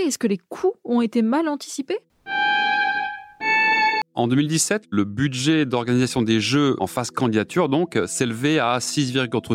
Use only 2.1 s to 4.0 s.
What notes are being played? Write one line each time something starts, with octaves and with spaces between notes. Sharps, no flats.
G5 G#5
A5 C#7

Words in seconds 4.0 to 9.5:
En 2017, le budget d'organisation des Jeux en phase candidature donc s'élevait à 6, entre